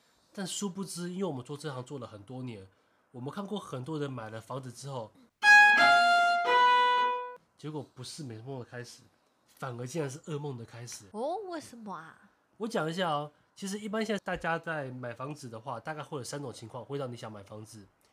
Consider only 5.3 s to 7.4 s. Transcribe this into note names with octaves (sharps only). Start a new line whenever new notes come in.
G#5
F5
B4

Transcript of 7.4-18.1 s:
结果不是美梦的开始。反而竟然是噩梦的开始哦？为什么啊？我讲一下哦。其实一般现在大家在买房子的话，大概会有三种情况会让你想买房子。